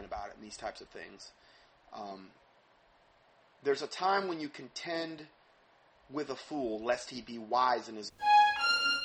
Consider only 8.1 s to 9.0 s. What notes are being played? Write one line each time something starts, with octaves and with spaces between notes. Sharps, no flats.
G#5
F6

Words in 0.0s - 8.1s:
about it and these types of things. Um, there's a time when you contend with a fool lest he be wise in his